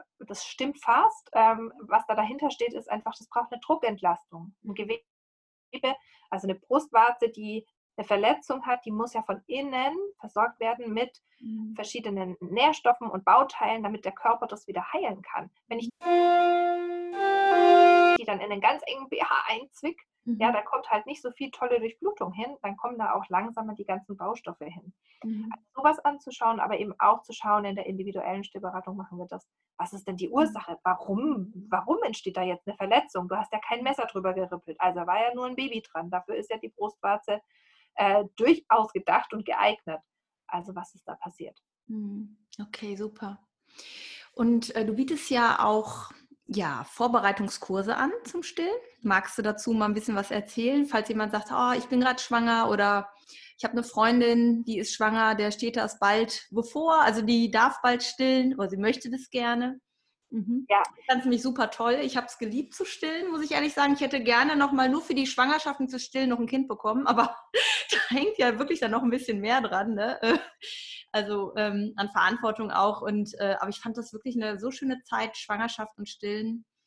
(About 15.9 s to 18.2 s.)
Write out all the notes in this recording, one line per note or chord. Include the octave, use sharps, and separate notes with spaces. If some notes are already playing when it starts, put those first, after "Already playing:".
F4
G4
F4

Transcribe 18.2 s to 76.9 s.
die dann in einen ganz engen BH einzwick, mhm. ja, da kommt halt nicht so viel tolle Durchblutung hin, dann kommen da auch langsamer die ganzen Baustoffe hin. Mhm. Also sowas anzuschauen, aber eben auch zu schauen, in der individuellen Stillberatung machen wir das. Was ist denn die mhm. Ursache? Warum, warum entsteht da jetzt eine Verletzung? Du hast ja kein Messer drüber gerippelt, also war ja nur ein Baby dran. Dafür ist ja die Brustwarze äh, durchaus gedacht und geeignet. Also was ist da passiert? Mhm. Okay, super. Und äh, du bietest ja auch ja, Vorbereitungskurse an zum Stillen. Magst du dazu mal ein bisschen was erzählen, falls jemand sagt, oh, ich bin gerade schwanger oder ich habe eine Freundin, die ist schwanger, der steht das bald bevor, also die darf bald stillen oder sie möchte das gerne. Mhm. Ja. Ich fand es nämlich super toll. Ich habe es geliebt zu stillen, muss ich ehrlich sagen. Ich hätte gerne noch mal nur für die Schwangerschaften zu stillen noch ein Kind bekommen, aber da hängt ja wirklich dann noch ein bisschen mehr dran. Ne? Also ähm, an Verantwortung auch. Und äh, aber ich fand das wirklich eine so schöne Zeit, Schwangerschaft und Stillen.